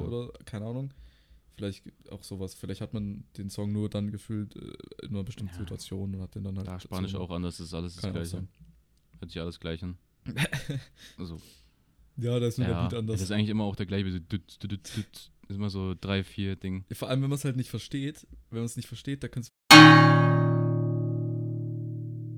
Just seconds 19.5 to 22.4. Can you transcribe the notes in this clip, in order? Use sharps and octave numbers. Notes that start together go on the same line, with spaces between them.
A#2 D#3 C#4 D#4 D#5